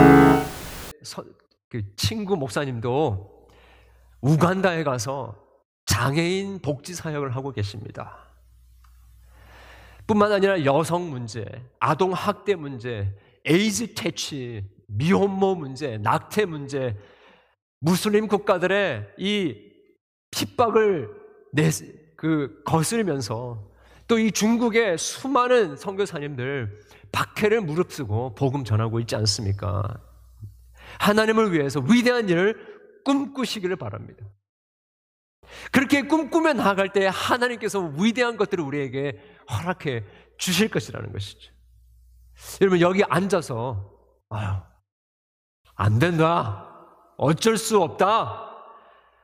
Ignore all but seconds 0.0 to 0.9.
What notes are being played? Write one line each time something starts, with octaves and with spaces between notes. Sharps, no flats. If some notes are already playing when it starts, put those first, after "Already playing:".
Already playing: C#2 C#3 E3 A3 F#5